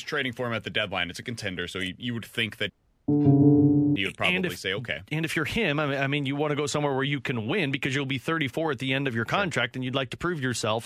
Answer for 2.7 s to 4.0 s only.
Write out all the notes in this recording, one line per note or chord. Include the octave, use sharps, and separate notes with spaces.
D3
C#3
D3
C#3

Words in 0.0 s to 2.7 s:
trading for him at the deadline, it's a contender, so you, you would think that